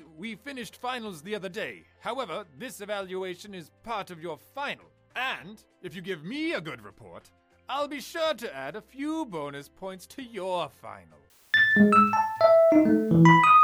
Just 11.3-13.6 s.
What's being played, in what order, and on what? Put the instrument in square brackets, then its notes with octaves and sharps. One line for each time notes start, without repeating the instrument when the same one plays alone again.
[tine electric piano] A6
G#3
E6
A5
E5
D#4
A3
E3
B5
D#6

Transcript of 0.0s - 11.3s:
We finished finals the other day. However, this evaluation is part of your final. And if you give me a good report, I'll be sure to add a few bonus points to your final.